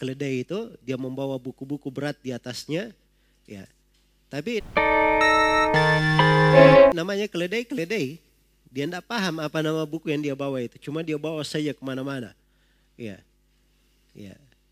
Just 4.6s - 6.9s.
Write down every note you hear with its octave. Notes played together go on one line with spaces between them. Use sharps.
D#4 A4 D5
E6 A#6
D#3 A6
G#4 C5 B5
C4 C#4 E4